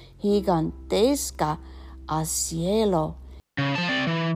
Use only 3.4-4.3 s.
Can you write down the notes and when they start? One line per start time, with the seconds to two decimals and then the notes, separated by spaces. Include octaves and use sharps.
3.58 C#3
3.75 F3 A5
3.89 C4 D5
4.07 E3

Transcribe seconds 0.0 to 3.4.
gigantesca al cielo.